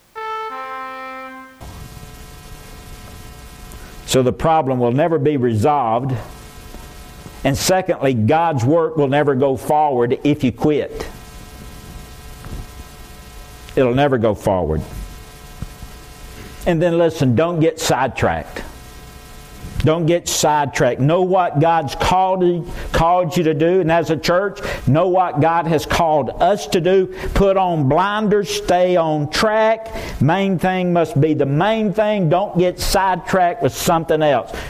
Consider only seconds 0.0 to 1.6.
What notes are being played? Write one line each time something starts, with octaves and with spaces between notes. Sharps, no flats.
A4
C4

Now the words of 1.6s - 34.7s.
So the problem will never be resolved. And secondly, God's work will never go forward if you quit. It'll never go forward. And then listen, don't get sidetracked. Don't get sidetracked. Know what God's called called you to do. And as a church, know what God has called us to do. Put on blinders. Stay on track. Main thing must be the main thing. Don't get sidetracked with something else.